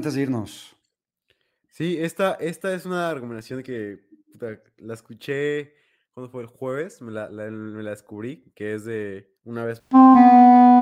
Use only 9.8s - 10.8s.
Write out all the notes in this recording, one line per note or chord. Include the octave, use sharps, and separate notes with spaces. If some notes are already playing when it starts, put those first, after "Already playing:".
C4
B3